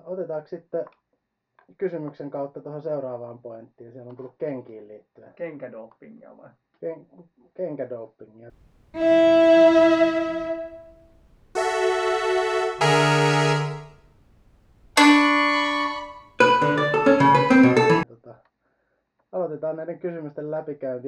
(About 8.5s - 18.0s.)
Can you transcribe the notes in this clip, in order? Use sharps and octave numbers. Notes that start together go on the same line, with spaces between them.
E4 E5
F#4 A4 E5
D3 G#4 A#4 E5 C#7
D4 B5 C#6
B4
D3
D5
A4
C#4
C#3
B4
C4
B2
A4
E3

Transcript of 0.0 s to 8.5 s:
otetaanko sitten kysymyksen kautta tuohon seuraavaan pointtiin. Siellä on tullut kenkiin liittyen. Kenkädopingia vai? Ken, kenkädopingia.